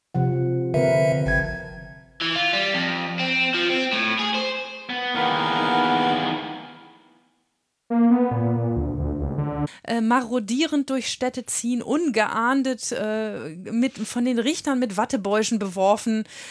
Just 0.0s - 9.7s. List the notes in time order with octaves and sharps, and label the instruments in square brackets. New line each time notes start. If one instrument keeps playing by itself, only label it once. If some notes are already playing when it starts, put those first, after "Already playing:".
[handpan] C3 F3 F#5
[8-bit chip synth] D3 E5 [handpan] C4 A#4 B4
[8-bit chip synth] G#1 G#6
[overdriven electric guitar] E3
F4
G3
F2
C4
F3
C4
A2
G#4
C5
[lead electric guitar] B3
[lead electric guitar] E2 D#3 [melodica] A#3 B3 A#4
[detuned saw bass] A#3
B3
A#2
A#2
D2
D2
C#2
D3